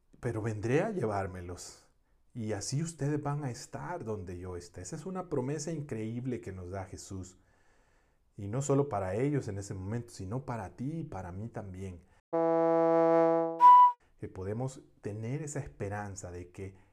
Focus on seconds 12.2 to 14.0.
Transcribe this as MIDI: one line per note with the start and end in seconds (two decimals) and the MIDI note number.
12.33 13.69 52
13.61 13.85 83